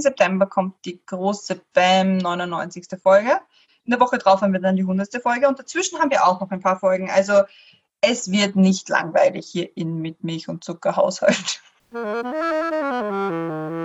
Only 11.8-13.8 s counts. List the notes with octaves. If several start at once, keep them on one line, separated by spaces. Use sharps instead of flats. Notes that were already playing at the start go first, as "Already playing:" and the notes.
A#3
G#3
A#3
B3
D#4
E4
D#4
E4
D#4
C#4
B3
G#3
G3
E3
D#3
E3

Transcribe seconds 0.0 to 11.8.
September kommt die große BAM 99. Folge. In der Woche drauf haben wir dann die 100. Folge und dazwischen haben wir auch noch ein paar Folgen. Also es wird nicht langweilig hier in mit Milch und Zucker Haushalt.